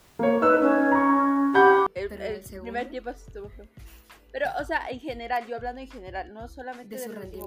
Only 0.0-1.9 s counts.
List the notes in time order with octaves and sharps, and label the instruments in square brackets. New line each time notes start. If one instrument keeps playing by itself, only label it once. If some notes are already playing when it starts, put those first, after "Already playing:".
[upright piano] A#3 C#5
[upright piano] D#4 E6 F#6 [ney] B4
[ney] C#4
[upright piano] A#5 C#6
[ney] G4 [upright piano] F#5 B5 G6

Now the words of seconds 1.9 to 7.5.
El, Pero el el segundo- primer tiempo sí estuvo feo. Pero, o sea, en general, yo hablando en general, no solamente De su del último